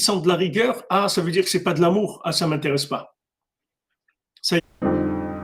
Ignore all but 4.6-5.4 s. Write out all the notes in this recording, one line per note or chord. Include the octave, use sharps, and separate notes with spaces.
F2 D3 G3 C4 D#4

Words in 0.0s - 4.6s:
sentent de la rigueur, ah, ça veut dire que c'est pas de l'amour, ah, ça m'intéresse pas. Ça